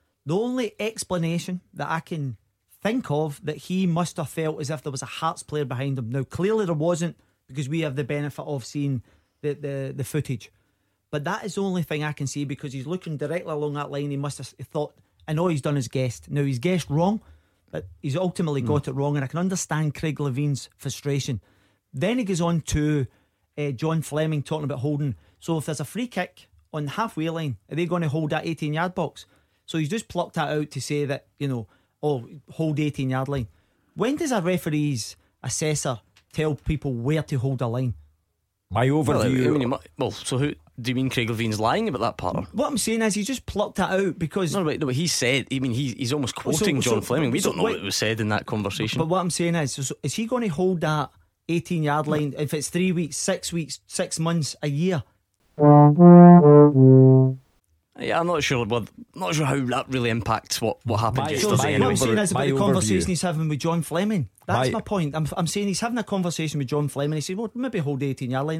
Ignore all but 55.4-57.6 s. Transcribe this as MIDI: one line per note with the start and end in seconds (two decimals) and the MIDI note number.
55.59 55.85 50
55.98 56.36 53
56.40 56.64 50
56.74 57.26 48